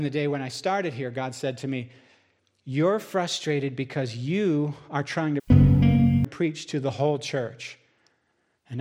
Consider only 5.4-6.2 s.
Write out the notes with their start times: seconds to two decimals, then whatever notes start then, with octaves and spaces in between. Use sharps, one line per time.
5.50 G#1 F#2 C#3 B3
5.82 A#3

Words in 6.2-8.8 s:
preach to the whole church. And